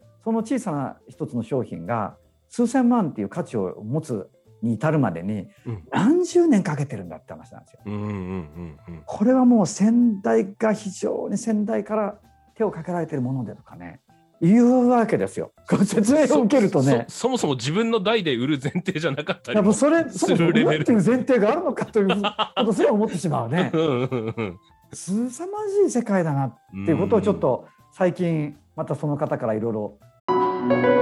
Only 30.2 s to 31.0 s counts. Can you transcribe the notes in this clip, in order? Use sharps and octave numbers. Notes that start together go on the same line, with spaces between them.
F#3 B5
B2
C#5
B4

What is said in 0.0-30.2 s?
その小さな一つの商品が数千万っていう価値を持つに至るまでに何十年かけてるんだって話なんですよ。これはもう先代が非常に先代から手をかけられてるものでとかねいうわけですよ。説明を受けるとねそもそも自分の代で売る前提じゃなかったりもそれするレベルっていう前提があるのかということすら思ってしまうね。すさまじい世界だなっていうことをちょっと最近またその方からいろいろ